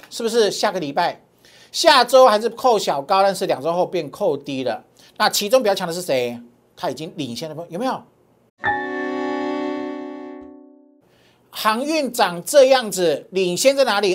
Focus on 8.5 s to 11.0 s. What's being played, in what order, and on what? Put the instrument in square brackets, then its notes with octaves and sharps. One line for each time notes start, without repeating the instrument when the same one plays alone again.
[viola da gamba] C4 D4 F#4 [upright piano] G#5 A6 A#6